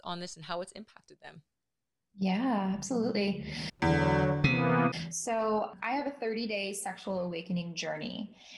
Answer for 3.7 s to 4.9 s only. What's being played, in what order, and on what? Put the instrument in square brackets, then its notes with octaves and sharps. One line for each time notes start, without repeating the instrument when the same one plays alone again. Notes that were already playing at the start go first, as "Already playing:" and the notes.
[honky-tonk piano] E2 [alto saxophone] D3 [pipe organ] F#3
[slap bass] C3 [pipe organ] E3 A#3 B3 [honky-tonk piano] D#7